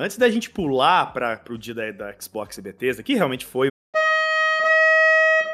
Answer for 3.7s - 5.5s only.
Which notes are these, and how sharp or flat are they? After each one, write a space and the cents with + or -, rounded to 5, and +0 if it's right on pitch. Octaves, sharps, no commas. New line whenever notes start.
D#5 +25
D#5 +40